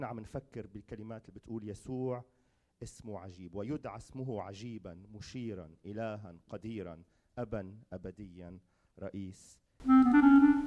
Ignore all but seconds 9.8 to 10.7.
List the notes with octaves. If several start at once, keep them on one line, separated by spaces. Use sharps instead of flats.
C4
B3
D4
C#4
D4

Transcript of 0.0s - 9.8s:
عم نفكر بالكلمات اللي بتقول يسوع اسمه عجيب ويدعى اسمه عجيبا مشيرا الها قديرا أبا أبديا رئيس